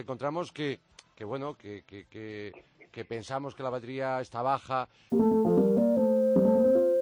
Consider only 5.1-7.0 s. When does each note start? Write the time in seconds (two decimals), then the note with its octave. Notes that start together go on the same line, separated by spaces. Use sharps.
5.12 A#3 G4
5.19 A3 A4
5.31 A3
5.45 F3 A4
5.57 G3 A#4
5.77 A#3 D5
5.96 A3 C5
6.36 G3
6.45 A3
6.55 A#3
6.64 C4
6.75 F4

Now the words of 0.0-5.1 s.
encontramos que, que bueno, que, que, que, pensamos que la batería está baja.